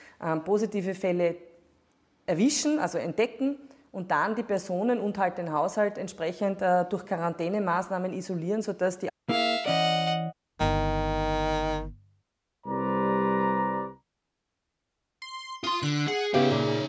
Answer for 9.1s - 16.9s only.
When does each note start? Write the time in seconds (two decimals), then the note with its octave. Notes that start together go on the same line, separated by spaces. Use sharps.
9.29 A#3 E4 G#4 E5 F5
9.66 E3 C#4 D5 D#5 F#5
10.61 G1 D#3
12.67 C2 G3 B4 C5 D5 A#5
15.22 C6
15.64 F4 C6 D#6
15.83 D3 F#6
16.08 G#4 F#5
16.34 C#3 B3 D#4 G4 E5 F5
16.51 A#2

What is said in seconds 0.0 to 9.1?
Ähm, positive Fälle erwischen, also entdecken, und dann die Personen und halt den Haushalt entsprechend äh, durch Quarantänemaßnahmen isolieren, sodass die